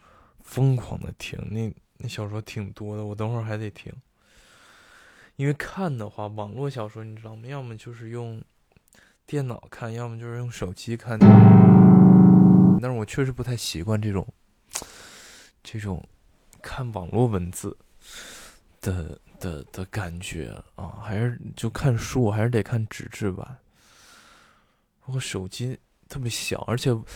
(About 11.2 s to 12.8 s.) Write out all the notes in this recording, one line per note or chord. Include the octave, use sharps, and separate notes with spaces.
F#2 A2 C3 D#3 F#3 G#3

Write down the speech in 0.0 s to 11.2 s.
疯狂的听。那那小说挺多的，我等会儿还得听。因为看的话，网络小说你知道吗？要么就是用电脑看，要么就是用手机看。